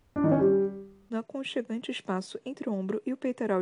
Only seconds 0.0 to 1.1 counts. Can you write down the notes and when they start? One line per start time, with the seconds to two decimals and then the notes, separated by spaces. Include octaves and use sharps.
0.16 D4
0.24 D#3
0.31 C#4
0.39 G3